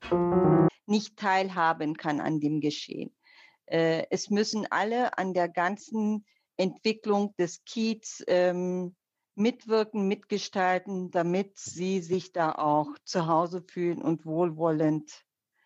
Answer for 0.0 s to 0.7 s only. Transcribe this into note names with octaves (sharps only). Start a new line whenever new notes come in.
F3
F#3
D#3
E3